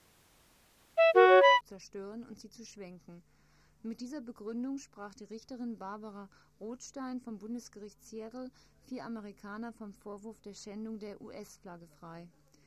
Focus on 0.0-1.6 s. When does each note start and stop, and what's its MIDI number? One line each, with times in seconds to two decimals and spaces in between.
0.98 1.10 76
1.15 1.42 66
1.15 1.25 70
1.29 1.48 73
1.43 1.56 83